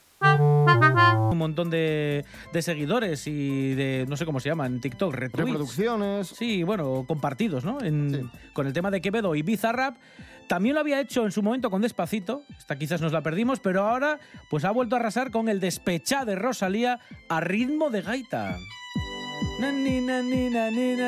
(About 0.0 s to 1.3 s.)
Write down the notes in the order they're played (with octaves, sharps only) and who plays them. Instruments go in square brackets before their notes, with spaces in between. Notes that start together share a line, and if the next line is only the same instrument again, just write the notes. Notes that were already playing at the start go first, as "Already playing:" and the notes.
[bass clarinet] D3 [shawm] G4
[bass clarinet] D3
[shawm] F4
[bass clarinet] A#2
[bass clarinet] C3 [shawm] D#4
[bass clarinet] A2 [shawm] F4